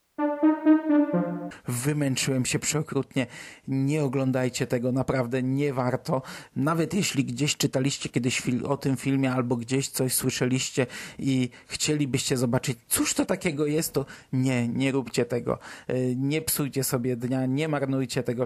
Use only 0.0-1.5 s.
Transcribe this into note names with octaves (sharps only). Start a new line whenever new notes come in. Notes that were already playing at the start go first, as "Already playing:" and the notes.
D4
D#4
D#4
D4
F3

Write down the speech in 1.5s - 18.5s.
Wymęczyłem się przeokrutnie. Nie oglądajcie tego, naprawdę nie warto. Nawet jeśli gdzieś czytaliście kiedyś o tym filmie albo gdzieś coś słyszeliście i chcielibyście zobaczyć, cóż to takiego jest, to nie, nie róbcie tego. E, nie psujcie sobie dnia, nie marnujcie tego